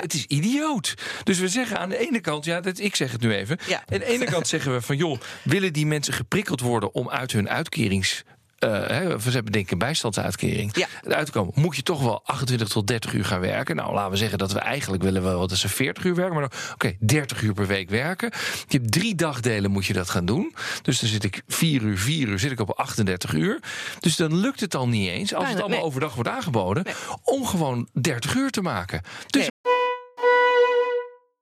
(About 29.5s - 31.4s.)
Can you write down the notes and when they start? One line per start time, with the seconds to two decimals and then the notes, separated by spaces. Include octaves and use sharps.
29.66 B4
30.20 B4